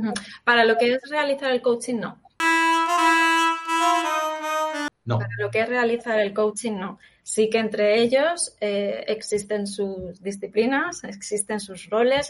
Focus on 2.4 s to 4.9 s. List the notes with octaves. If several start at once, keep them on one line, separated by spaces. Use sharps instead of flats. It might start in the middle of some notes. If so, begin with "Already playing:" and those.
Already playing: E4
F4
E4
E4
F4
E4
D#4
D#4
D4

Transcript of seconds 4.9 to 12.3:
No. Para lo que es realizar el coaching, no. Sí que entre ellos eh, existen sus disciplinas, existen sus roles.